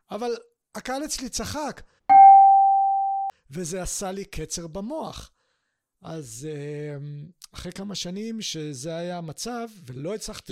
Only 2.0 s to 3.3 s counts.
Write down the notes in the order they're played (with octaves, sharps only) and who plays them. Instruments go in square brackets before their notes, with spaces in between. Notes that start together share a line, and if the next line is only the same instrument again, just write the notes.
[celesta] G5